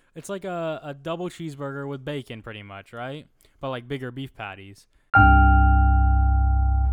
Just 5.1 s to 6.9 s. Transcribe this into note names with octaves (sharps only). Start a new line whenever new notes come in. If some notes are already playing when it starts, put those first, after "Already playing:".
C2 G2 G5 F6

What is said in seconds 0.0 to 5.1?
it's like a, a double cheeseburger with bacon, pretty much, right? But like bigger beef patties.